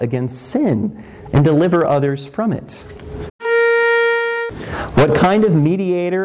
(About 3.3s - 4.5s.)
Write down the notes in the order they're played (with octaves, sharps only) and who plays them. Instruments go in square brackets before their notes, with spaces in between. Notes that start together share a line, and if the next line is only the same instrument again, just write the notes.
[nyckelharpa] A#4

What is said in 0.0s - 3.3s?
against sin and deliver others from it.